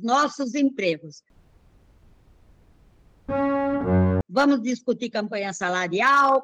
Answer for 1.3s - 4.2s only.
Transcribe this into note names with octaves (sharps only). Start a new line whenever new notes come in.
C#4
F#2